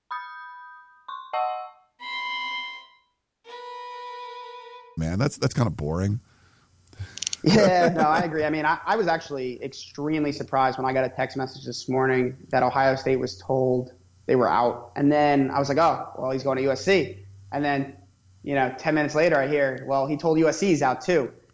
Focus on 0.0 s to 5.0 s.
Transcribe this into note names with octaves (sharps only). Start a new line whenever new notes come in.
B5 D#6 G6
C6 C#6
D#5 F#5 A5 C#6 E6
B5 C6
A#4 B4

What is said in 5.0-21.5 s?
Man, that's that's kind of boring. yeah, no, I agree. I mean, I, I, was actually extremely surprised when I got a text message this morning that Ohio State was told they were out. And then I was like, oh, well, he's going to USC. And then, you know, 10 minutes later, I hear, well, he told USC he's out too.